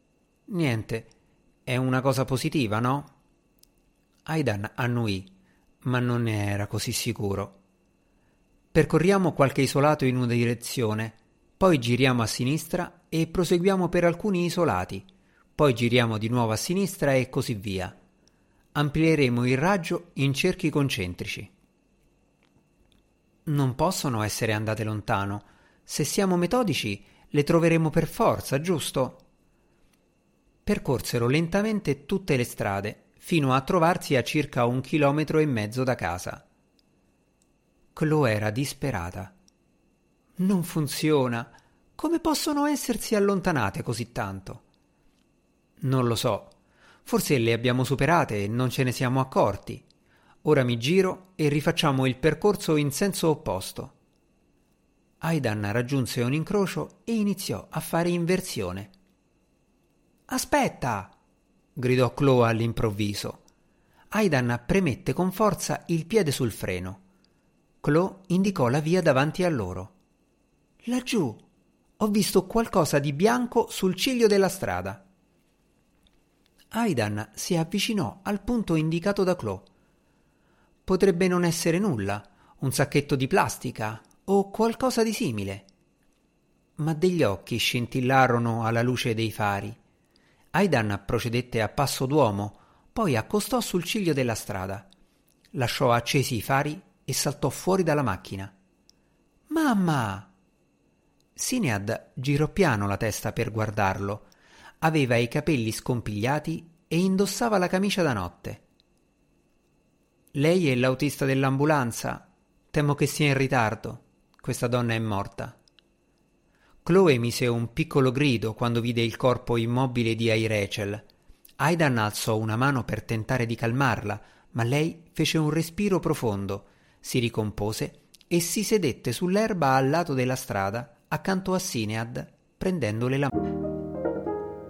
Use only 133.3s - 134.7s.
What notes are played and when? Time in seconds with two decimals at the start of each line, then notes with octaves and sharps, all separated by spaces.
133.31 D#2 D#3 G3 F5
133.63 D#5
133.95 C5
134.05 A#4
134.16 A#4
134.26 G#4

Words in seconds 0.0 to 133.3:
Niente, è una cosa positiva, no? Aidan annuì, ma non ne era così sicuro. Percorriamo qualche isolato in una direzione poi giriamo a sinistra e proseguiamo per alcuni isolati, poi giriamo di nuovo a sinistra e così via. Amplieremo il raggio in cerchi concentrici. Non possono essere andate lontano. Se siamo metodici, le troveremo per forza, giusto? Percorsero lentamente tutte le strade fino a trovarsi a circa un chilometro e mezzo da casa. Chloe era disperata. Non funziona. Come possono essersi allontanate così tanto? Non lo so. Forse le abbiamo superate e non ce ne siamo accorti. Ora mi giro e rifacciamo il percorso in senso opposto. Aidan raggiunse un incrocio e iniziò a fare inversione. Aspetta! gridò Chloe all'improvviso. Aidan premette con forza il piede sul freno. Chloe indicò la via davanti a loro. Laggiù ho visto qualcosa di bianco sul ciglio della strada. Aidan si avvicinò al punto indicato da Chloe. Potrebbe non essere nulla, un sacchetto di plastica o qualcosa di simile. Ma degli occhi scintillarono alla luce dei fari Aidan procedette a passo d'uomo, poi accostò sul ciglio della strada. Lasciò accesi i fari e saltò fuori dalla macchina. Mamma! Sinead girò piano la testa per guardarlo. Aveva i capelli scompigliati e indossava la camicia da notte. Lei è l'autista dell'ambulanza. Temo che sia in ritardo. Questa donna è morta. Chloe mise un piccolo grido quando vide il corpo immobile di Rachel. Aidan alzò una mano per tentare di calmarla, ma lei fece un respiro profondo, si ricompose e si sedette sull'erba al lato della strada, accanto a Sinead, prendendole la